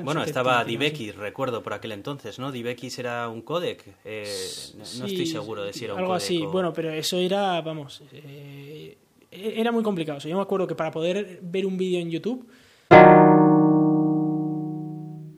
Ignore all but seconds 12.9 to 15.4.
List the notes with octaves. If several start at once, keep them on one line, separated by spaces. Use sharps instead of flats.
D#3 F#3 D4 F4